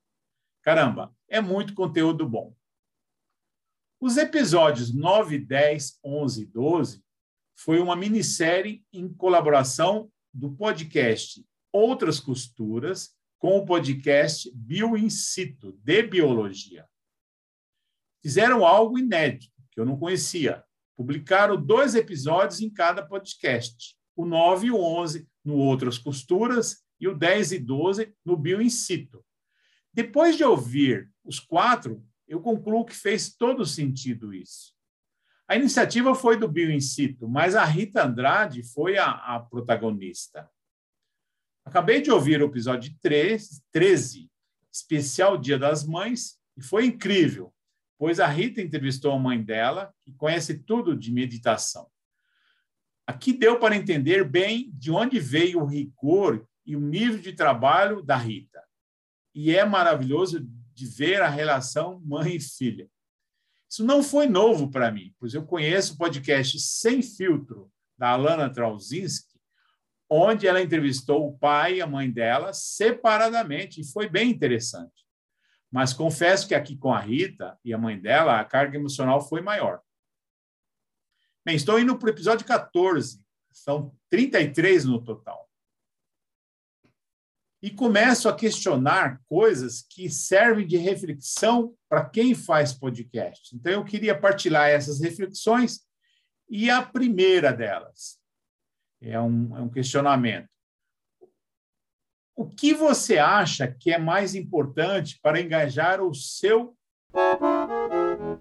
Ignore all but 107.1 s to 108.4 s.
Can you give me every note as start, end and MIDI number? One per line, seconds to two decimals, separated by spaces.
107.16 107.33 64
107.16 107.33 66
107.16 107.33 73
107.16 107.33 80
107.16 107.33 81
107.42 107.63 62
107.42 107.63 64
107.42 107.63 65
107.68 107.86 58
107.68 107.86 68
107.90 108.13 53
107.90 108.13 68
107.90 108.13 76
108.16 108.32 40
108.16 108.32 56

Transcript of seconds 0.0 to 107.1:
Caramba, é muito conteúdo bom. Os episódios 9, 10, 11 e 12 foi uma minissérie em colaboração do podcast Outras Costuras com o podcast Bio In Situ, de Biologia. Fizeram algo inédito, que eu não conhecia. Publicaram dois episódios em cada podcast, o 9 e o 11 no Outras Costuras e o 10 e 12 no Bio In Situ. Depois de ouvir os quatro, eu concluo que fez todo sentido isso. A iniciativa foi do Bio In Situ, mas a Rita Andrade foi a, a protagonista. Acabei de ouvir o episódio 13, 13, especial Dia das Mães, e foi incrível, pois a Rita entrevistou a mãe dela, que conhece tudo de meditação. Aqui deu para entender bem de onde veio o rigor e o nível de trabalho da Rita. E é maravilhoso de ver a relação mãe e filha. Isso não foi novo para mim, pois eu conheço o podcast Sem Filtro, da Alana Trauzinski, onde ela entrevistou o pai e a mãe dela separadamente, e foi bem interessante. Mas confesso que aqui com a Rita e a mãe dela, a carga emocional foi maior. Bem, estou indo para o episódio 14, são 33 no total. E começo a questionar coisas que servem de reflexão para quem faz podcast. Então, eu queria partilhar essas reflexões, e a primeira delas é um, é um questionamento. O que você acha que é mais importante para engajar o seu